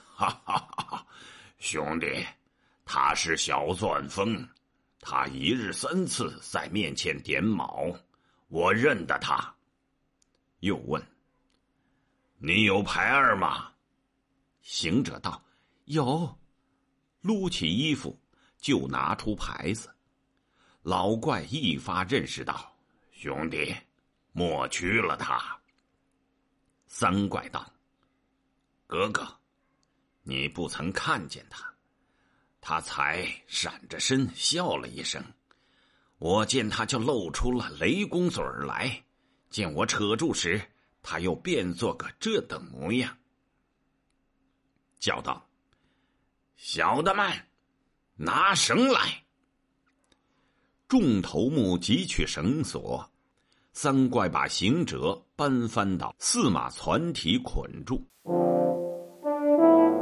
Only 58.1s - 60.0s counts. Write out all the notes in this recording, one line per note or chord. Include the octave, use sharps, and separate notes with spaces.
G2 D3 F3 C4
D4
A2 F3 B3 E4